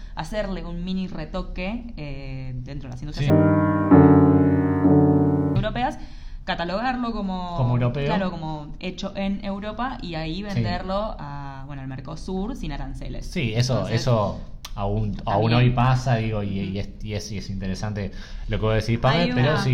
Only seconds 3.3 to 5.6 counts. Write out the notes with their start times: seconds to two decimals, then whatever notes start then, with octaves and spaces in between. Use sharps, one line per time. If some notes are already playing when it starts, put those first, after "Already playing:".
Already playing: G2 D#3
3.91 F#2 D3
4.84 F#2 D3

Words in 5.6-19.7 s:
europeas, catalogarlo como, Como europeo. claro, como hecho en Europa y ahí venderlo a, bueno, al Mercosur sin aranceles. Sí, eso, Entonces, eso aún, aún hoy pasa, digo, y, y es, y, es, y es interesante lo que vos decís, Pame, Hay pero una sí.